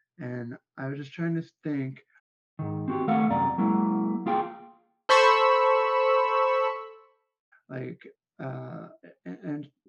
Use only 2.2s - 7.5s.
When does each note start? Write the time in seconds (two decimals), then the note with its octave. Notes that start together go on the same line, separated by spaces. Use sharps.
2.59 G#2 D#3
2.88 C4 F#4 G4
3.07 D#3 A3 A4 F5 F#5
3.30 C2 F#2 C4 D5 A#5
3.58 F#3 G#3 A#3 E4
4.26 A#3 F4 G#4 G5
5.09 A4 C5 B5 C#6 E6